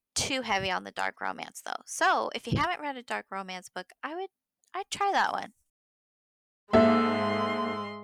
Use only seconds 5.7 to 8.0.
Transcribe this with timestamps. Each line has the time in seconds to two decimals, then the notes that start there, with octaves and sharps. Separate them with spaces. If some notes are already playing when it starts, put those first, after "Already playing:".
6.73 G#2 G#3 A#3 A4 E5 C6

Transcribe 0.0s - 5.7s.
too heavy on the dark romance though. So, if you haven't read a dark romance book, I would I'd try that one